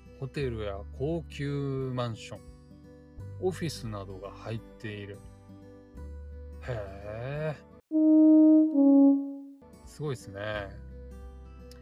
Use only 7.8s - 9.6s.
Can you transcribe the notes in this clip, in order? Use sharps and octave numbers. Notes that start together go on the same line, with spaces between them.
D#4
C#4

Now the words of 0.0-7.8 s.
ホテルや高級マンション、オフィスなどが入っている。へえ、